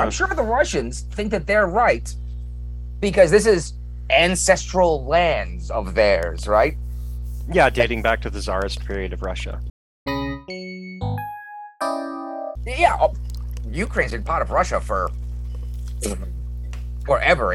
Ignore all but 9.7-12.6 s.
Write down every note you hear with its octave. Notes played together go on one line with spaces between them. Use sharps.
B1 C#3 C#4 B5 D#6 A#6
F#3 C#7
G#1 B3
G#5
C#4 E4 D5 D#5 G5